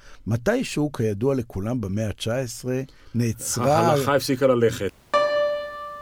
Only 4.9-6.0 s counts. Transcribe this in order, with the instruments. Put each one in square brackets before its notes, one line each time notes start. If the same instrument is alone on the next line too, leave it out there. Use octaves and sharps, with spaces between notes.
[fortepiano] D5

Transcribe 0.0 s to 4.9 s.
מתישהו, כידוע לכולם, במאה ה-19, נעצרה... ההלכה הפסיקה ללכת.